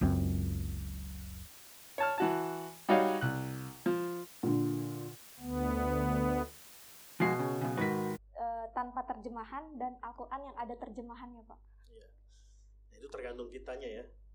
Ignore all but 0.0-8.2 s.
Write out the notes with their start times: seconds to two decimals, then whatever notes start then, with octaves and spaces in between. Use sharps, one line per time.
0.01 F#1 C#2 F#2 C4
1.98 C#5 A5 F6
2.18 E3 F#4 A5
2.89 G3 D#4 F#4 C#5 D#5 F5
3.21 C2 F#6
3.86 F3
4.43 A#2 D3
5.40 D2 B3
7.20 B2 F3 G#3 F#4 C7
7.39 C#3
7.61 B1 C#3
7.77 G#2 D#3 F#4 B4 B6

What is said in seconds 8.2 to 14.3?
uh, tanpa terjemahan dan Al-Qur'an yang ada terjemahannya Pak? Iya. Nah, itu tergantung kitanya ya.